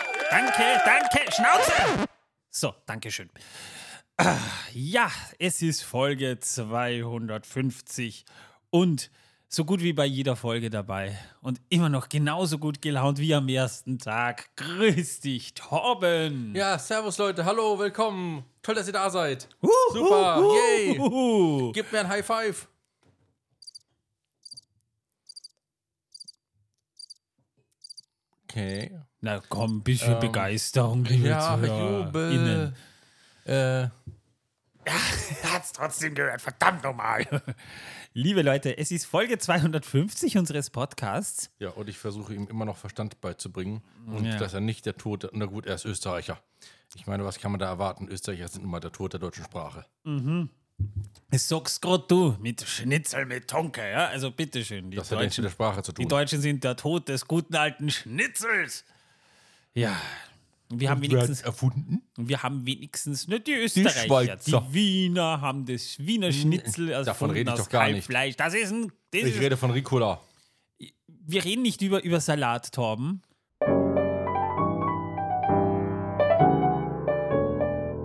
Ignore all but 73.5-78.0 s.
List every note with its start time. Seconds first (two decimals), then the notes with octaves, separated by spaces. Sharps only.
73.62 D5
73.66 F#1 F#2 C#3 G3 C#5
73.97 D5
74.27 B5
74.35 G5
74.42 A5
74.50 B5
74.57 A1 G2 E3 G3 C#6
74.81 C#6
74.87 B5
75.17 G5
75.30 F#5
75.43 G5
75.48 A1 G2 E3 G3
76.20 D5
76.30 E5
76.39 D2 C#3 E3 G3 F#5
76.62 F#5
77.08 D5
77.31 E1 D2 D3 C#5
77.61 D5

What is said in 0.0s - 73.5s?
danke, danke, Schnauze! So, Dankeschön. Ah, Ja, es ist Folge 250 und so gut wie bei jeder Folge dabei und immer noch genauso gut gelaunt wie am ersten Tag. Grüß dich, Torben. Ja, servus Leute, hallo, willkommen. Toll, dass ihr da seid. Huh, Super, huh, huh, yay. Gebt mir ein High Five. Okay. Na komm, ein bisschen Begeisterung, liebe Ja. Jubel. Äh, Er hat's trotzdem gehört, verdammt nochmal. Liebe Leute, es ist Folge 250 unseres Podcasts. ja, und ich versuche ihm immer noch Verstand beizubringen. Und Ja. dass er nicht der Tote, na gut, er ist Österreicher. Ich meine, was kann man da erwarten? Österreicher sind immer der Tod der deutschen Sprache. Das sagst grad du, mit Schnitzel, mit Tonke, ja? Also bitteschön. Die Das hat ja nichts mit Deutschen, der Sprache zu die tun. Deutschen sind der Tod des guten alten Schnitzels. Ja. Wir haben hat's wenigstens, erfunden? wir haben wenigstens nicht die Österreicher. Die, Schweizer. Wiener haben das Wiener Schnitzel erfunden davon rede ich doch gar nicht. Kalbfleisch. Das ist ein. Das Ich rede von Ricola. wir reden nicht über, über Salat, Torben.